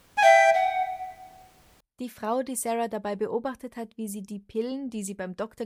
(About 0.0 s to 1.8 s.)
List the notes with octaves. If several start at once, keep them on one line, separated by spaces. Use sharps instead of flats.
G#5
E5 G5
F#5